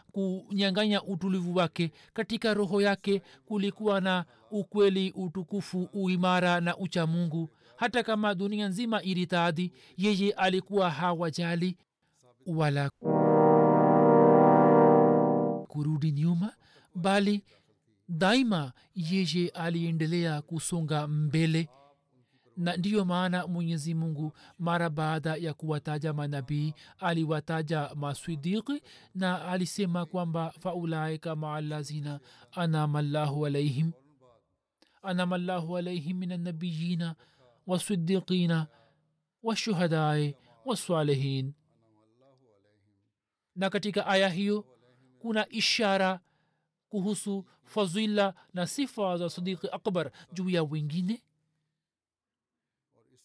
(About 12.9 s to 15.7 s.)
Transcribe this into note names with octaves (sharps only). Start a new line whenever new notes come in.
B2 D#3 G3 A#3 B3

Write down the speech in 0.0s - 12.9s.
kunyanganya utulivu wake. Katika roho yake kulikuwa na ukweli utukufu uimara na uchamungu. Hata kama dunia nzima iritadhi yeye alikuwa hawajali wala